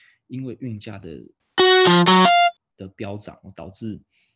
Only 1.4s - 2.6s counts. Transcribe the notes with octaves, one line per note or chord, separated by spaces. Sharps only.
F#4
F3
F#3
F5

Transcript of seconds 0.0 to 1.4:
因为运价的